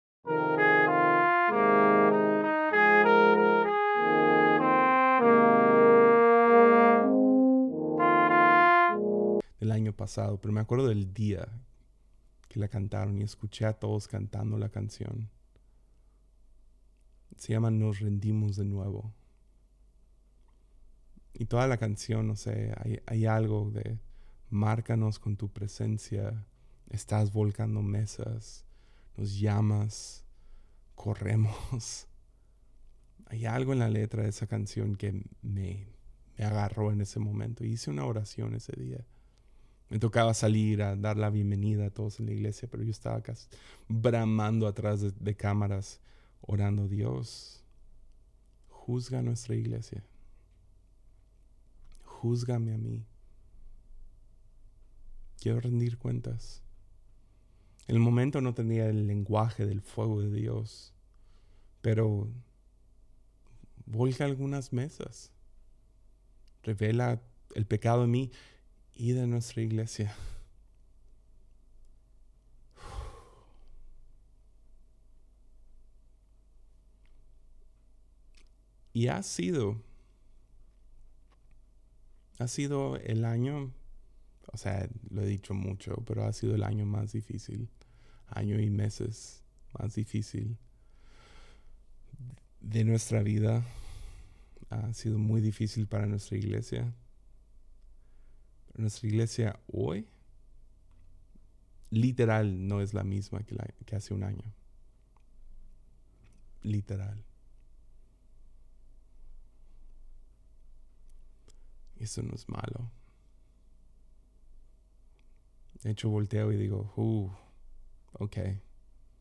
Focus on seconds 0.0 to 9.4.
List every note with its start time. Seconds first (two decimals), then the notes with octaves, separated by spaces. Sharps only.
0.25 F2 C3 D#3 A#4
0.55 G#4
0.87 F4
1.48 C3 D#3 G#3 A#3
2.10 D#4
2.42 D#4
2.72 G#2 F3 G#3 G#4
3.03 A#4
3.34 A#4
3.64 G#4
3.95 F2 D#3 A#3
4.58 C4
5.18 C3 D#3 G#3 A#3
6.42 G#2 G#3
7.04 C4
7.66 F2 D#3 A#3
7.96 F4
8.28 F4
8.89 A#2 F3 G#3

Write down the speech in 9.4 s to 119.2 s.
del año pasado, pero me acuerdo del día la cantaron y escuché a todos cantando la canción. Se llama Nos rendimos de nuevo. Y toda la canción, no sé, hay, hay algo de márcanos con tu presencia, estás volcando mesas, nos llamas, corremos. Hay algo en la letra de esa canción que me, me agarró en ese momento. Hice una oración ese día Me tocaba salir a dar la bienvenida a todos en la iglesia, pero yo estaba casi bramando atrás de, de cámaras, orando Dios. Juzga nuestra iglesia. Júzgame a mí. Quiero rendir cuentas. En el momento no tenía el lenguaje del fuego de Dios, pero volca algunas mesas. Revela el pecado en mí y de nuestra iglesia. Y ha sido, ha sido el año, o sea, lo he dicho mucho, pero ha sido el año más difícil, año y meses más difícil de nuestra vida. Ha sido muy difícil para nuestra iglesia nuestra iglesia hoy literal no es la misma que, que hace un año. Literal. Eso no es malo. De hecho, volteo y digo, uh, ok,